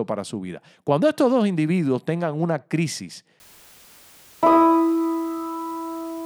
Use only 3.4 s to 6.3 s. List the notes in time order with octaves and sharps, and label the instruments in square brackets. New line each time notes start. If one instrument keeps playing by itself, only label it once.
[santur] E4 D#6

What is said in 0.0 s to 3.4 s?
para su vida. Cuando estos dos individuos tengan una crisis